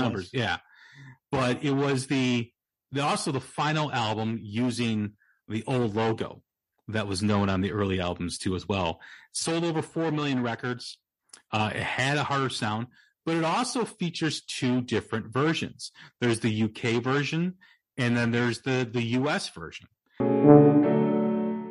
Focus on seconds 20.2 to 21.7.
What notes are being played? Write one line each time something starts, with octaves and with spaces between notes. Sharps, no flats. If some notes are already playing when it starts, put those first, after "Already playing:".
Already playing: B2 A3 C#4 G#4
D3
F#3 A3 D4 A4